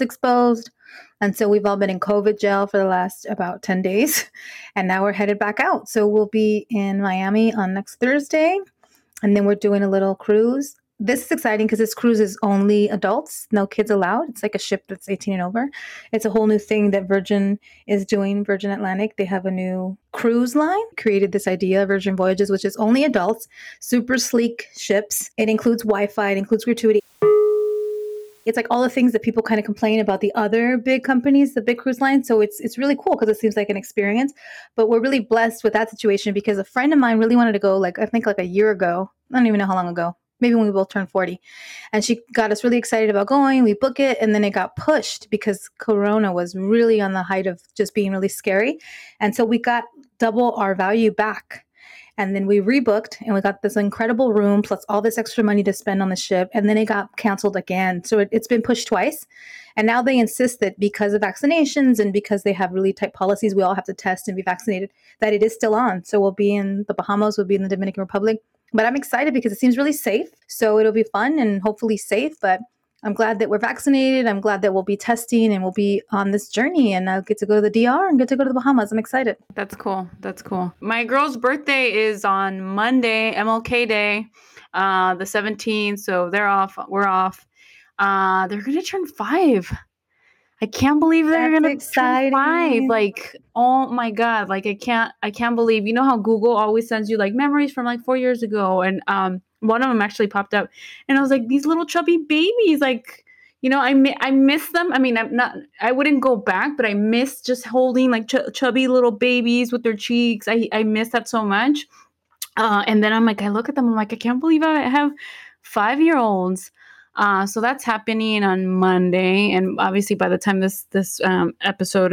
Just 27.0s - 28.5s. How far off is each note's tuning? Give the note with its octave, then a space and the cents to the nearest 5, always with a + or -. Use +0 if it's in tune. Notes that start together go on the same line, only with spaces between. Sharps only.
G#4 +25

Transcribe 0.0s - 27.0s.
exposed. And so we've all been in COVID jail for the last about 10 days. And now we're headed back out. So we'll be in Miami on next Thursday. And then we're doing a little cruise. This is exciting because this cruise is only adults, no kids allowed. It's like a ship that's 18 and over. It's a whole new thing that Virgin is doing, Virgin Atlantic. They have a new cruise line, created this idea, Virgin Voyages, which is only adults, super sleek ships. It includes Wi Fi, it includes gratuity.